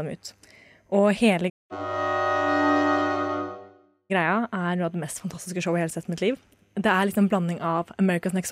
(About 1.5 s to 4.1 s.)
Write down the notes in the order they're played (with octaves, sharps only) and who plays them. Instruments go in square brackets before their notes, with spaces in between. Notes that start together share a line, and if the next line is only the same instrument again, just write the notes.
[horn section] G2 D4 F#4 D#5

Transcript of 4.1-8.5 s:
greia er noe av det mest fantastiske showet jeg har sett i mitt liv. Det er litt en blanding av America's Next